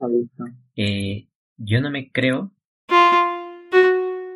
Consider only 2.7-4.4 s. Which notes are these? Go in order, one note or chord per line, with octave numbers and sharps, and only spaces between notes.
F4
F#4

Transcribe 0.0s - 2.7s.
Vale, eh, yo no me creo,